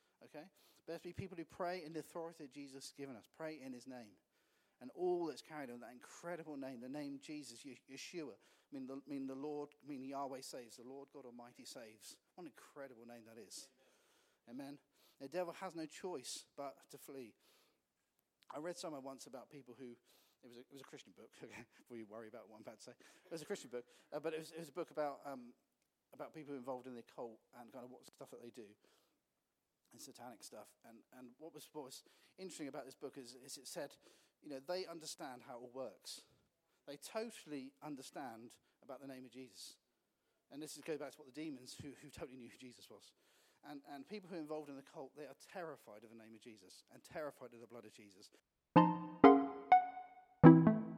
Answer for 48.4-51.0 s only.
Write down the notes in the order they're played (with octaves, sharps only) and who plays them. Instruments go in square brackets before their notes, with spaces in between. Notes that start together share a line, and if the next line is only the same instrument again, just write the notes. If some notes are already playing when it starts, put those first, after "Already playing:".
[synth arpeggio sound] F3 D#4 A5 A#5 C6
C#4 G#4 A#4 F5 F#5 C6
F#5
E3 C4 E4
A3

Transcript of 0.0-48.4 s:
Okay? Let's be people who pray in the authority that Jesus has given us. Pray in his name. And all that's carried on that incredible name, the name Jesus, Yeshua, I mean the, mean the Lord, I mean Yahweh saves, the Lord God Almighty saves. What an incredible name that is. Amen. The devil has no choice but to flee. I read somewhere once about people who, it was a, it was a Christian book, okay, before you worry about what I'm about to say. It was a Christian book, uh, but it was, it was, a book about, um, about people involved in the occult and kind of what stuff that they do and satanic stuff. And, and what, was, what was interesting about this book is, is it said, you know, they understand how it all works. They totally understand about the name of Jesus. And this is go back to what the demons who, who totally knew who Jesus was. And, and people who are involved in the cult, they are terrified of the name of Jesus and terrified of the blood of Jesus.